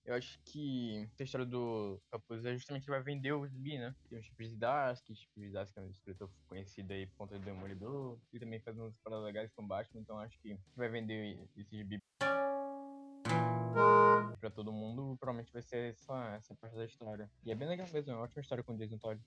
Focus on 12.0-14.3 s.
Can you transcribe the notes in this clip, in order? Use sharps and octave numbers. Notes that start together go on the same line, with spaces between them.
C#4 D5
A#2 E3
G#3 A#4